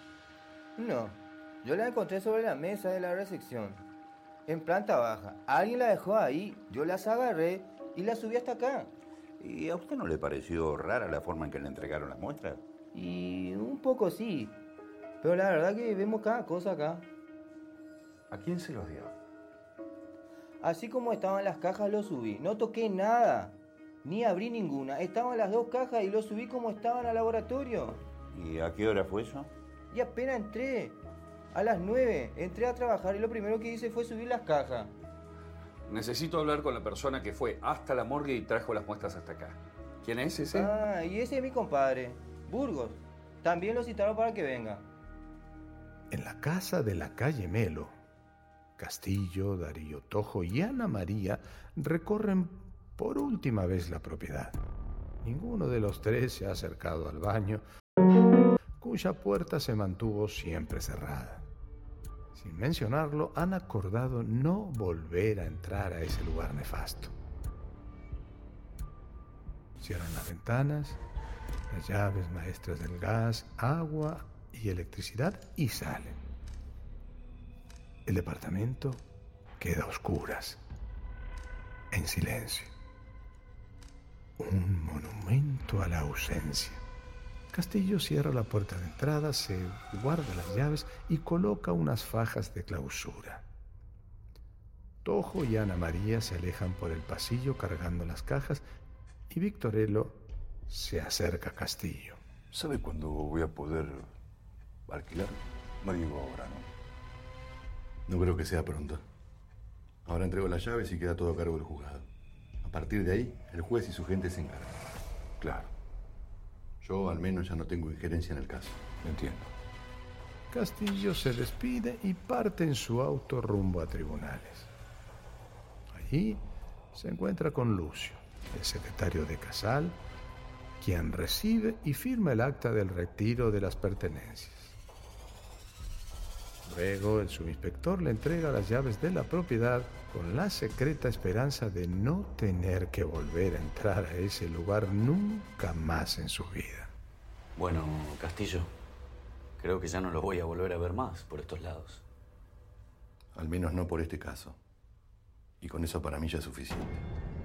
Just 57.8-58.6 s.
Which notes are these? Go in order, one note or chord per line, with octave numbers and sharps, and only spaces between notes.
F#3
A#3
B3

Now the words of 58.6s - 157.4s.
cuya puerta se mantuvo siempre cerrada. Sin mencionarlo, han acordado no volver a entrar a ese lugar nefasto. Cierran las ventanas, las llaves maestras del gas, agua y electricidad y salen. El departamento queda a oscuras, en silencio. Un monumento a la ausencia. Castillo cierra la puerta de entrada, se guarda las llaves y coloca unas fajas de clausura. Tojo y Ana María se alejan por el pasillo cargando las cajas y Victorelo se acerca a Castillo. ¿Sabe cuándo voy a poder alquilar? No digo ahora, ¿no? No creo que sea pronto. Ahora entrego las llaves y queda todo a cargo del juzgado. A partir de ahí, el juez y su gente se encargan. Claro. Yo al menos ya no tengo injerencia en el caso. Entiendo. Castillo se despide y parte en su auto rumbo a tribunales. Allí se encuentra con Lucio, el secretario de Casal, quien recibe y firma el acta del retiro de las pertenencias. Luego el subinspector le entrega las llaves de la propiedad con la secreta esperanza de no tener que volver a entrar a ese lugar nunca más en su vida. Bueno, Castillo, creo que ya no lo voy a volver a ver más por estos lados. Al menos no por este caso. Y con eso para mí ya es suficiente.